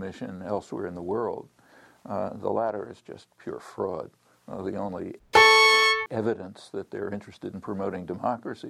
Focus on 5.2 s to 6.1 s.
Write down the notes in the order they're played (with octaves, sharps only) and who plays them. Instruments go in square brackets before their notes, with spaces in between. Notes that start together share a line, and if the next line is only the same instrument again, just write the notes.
[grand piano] A4 [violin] C#6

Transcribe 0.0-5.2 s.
mission elsewhere in the world. Uh, the latter is just pure fraud. Uh, the only